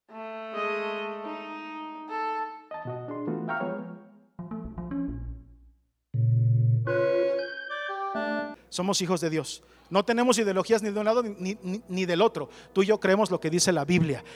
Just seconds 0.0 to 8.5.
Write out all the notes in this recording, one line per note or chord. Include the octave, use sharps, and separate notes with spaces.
A3
G#3 D#5
D#4
A4
D#5 A5
B2 F#4 D#5
D4 G#4 C6
E3 A3 B3 F4 F#4
E5 F5 G5 A#5 C#6 F6
F3 G#3 B3 G#4 C#5
F3
A3
B1
F3
C#4
A#1
A#2 C#3
C#4 F4 B4
G6
D5
G4
A3 D4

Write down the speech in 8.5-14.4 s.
Somos hijos de Dios. No tenemos ideologías ni de un lado ni, del otro. Tú y yo creemos lo que dice la Biblia.